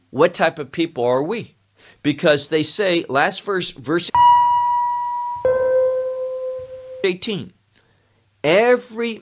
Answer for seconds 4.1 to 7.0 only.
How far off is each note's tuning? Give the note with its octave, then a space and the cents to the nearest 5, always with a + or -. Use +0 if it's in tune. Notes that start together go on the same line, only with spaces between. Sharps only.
B5 -35
C5 -25